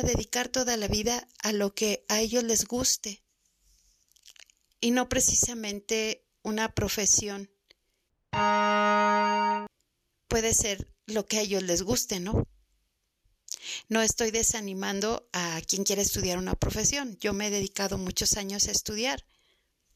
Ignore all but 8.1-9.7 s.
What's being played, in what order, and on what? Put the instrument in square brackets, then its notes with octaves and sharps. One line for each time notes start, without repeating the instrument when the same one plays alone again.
[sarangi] G#3 [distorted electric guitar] A#5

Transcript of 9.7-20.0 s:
Puede ser lo que a ellos les guste, ¿no? No estoy desanimando a quien quiere estudiar una profesión. Yo me he dedicado muchos años a estudiar.